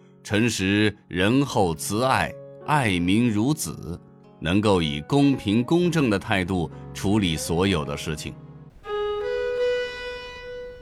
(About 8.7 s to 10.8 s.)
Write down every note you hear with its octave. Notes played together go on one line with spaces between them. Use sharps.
G#4
B4
B4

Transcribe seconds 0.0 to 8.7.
陈实仁厚慈爱，爱民如子，能够以公平公正的态度处理所有的事情。